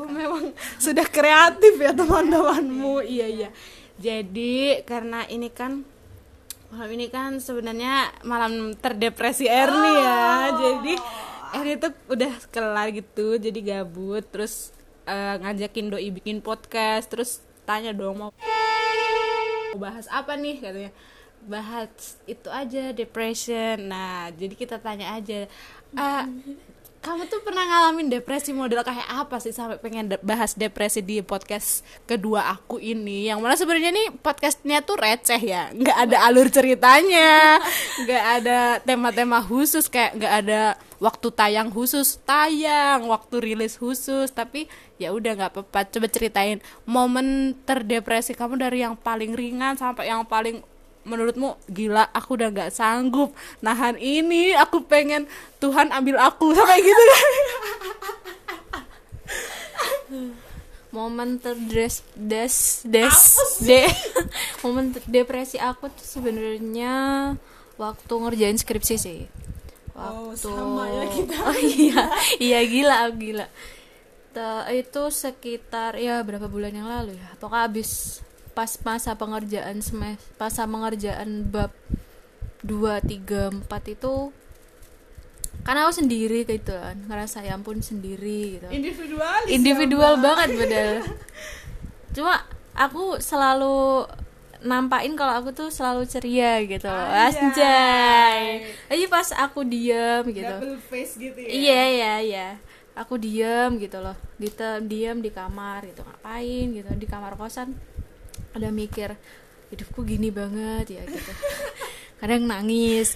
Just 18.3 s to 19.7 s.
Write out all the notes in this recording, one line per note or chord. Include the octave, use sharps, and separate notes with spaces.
A4 A#4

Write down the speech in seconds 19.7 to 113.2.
bahas apa nih katanya bahas itu aja depression. Nah jadi kita tanya aja "Ah, kamu tuh pernah ngalamin depresi model kayak apa sih sampai pengen de- bahas depresi di podcast kedua aku ini? Yang mana sebenarnya nih podcastnya tuh receh ya nggak ada alur ceritanya nggak ada tema-tema khusus kayak nggak ada waktu tayang khusus tayang waktu rilis khusus. Tapi ya udah nggak apa-apa. Coba ceritain momen terdepresi kamu dari yang paling ringan sampai yang paling menurutmu gila aku udah nggak sanggup nahan ini. Aku pengen Tuhan ambil aku. Sampai gitu kan? Momen terdes des des de momen depresi aku tuh sebenarnya waktu ngerjain skripsi sih. Oh, waktu sama ya kita. oh iya. Iya gila aku gila itu sekitar ya berapa bulan yang lalu ya? Pokoknya habis pas masa pengerjaan semes masa pengerjaan bab 2, 3, 4 itu karena aku sendiri gitu kan ngerasa ya ampun sendiri gitu. Individualis individual banget padahal cuma aku selalu nampain kalau aku tuh selalu ceria gitu loh. Anjay. aja pas aku diam gitu. Double face gitu ya? Iya iya iya. Aku diam gitu loh. Di diam di kamar gitu. Ngapain gitu? Di kamar kosan ada mikir hidupku gini banget ya gitu. Kadang nangis